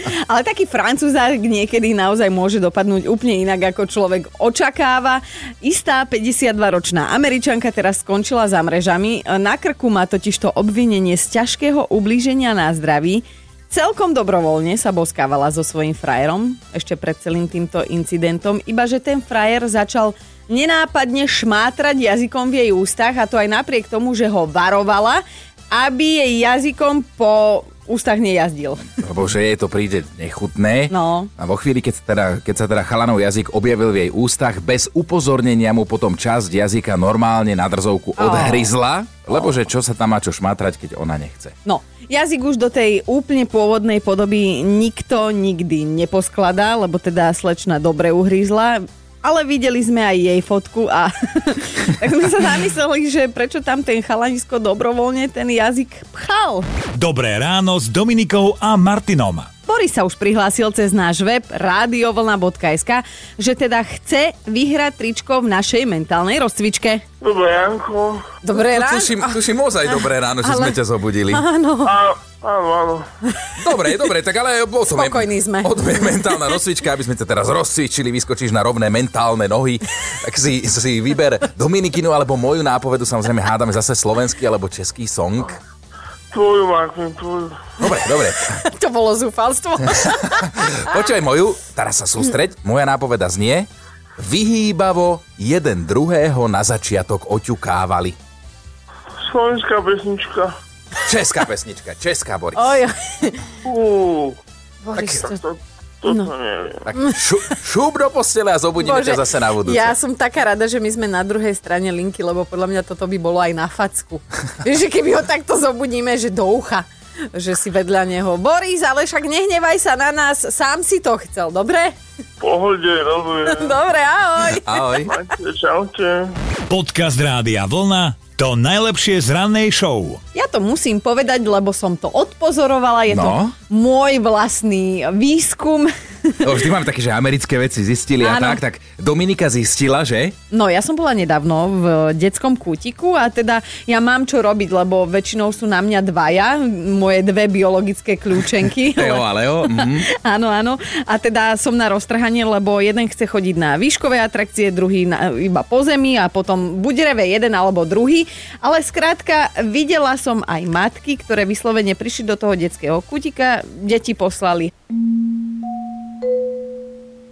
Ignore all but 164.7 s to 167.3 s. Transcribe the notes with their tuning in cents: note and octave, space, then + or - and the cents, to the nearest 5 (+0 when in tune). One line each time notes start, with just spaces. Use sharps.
A#3 -25
F#5 -30
B4 +30